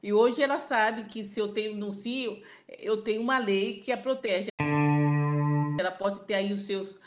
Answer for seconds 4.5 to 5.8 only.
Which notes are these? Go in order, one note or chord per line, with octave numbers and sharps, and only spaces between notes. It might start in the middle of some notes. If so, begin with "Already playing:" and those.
D3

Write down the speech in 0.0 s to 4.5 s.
E hoje ela sabe que se eu denuncio, eu tenho uma lei que a protege.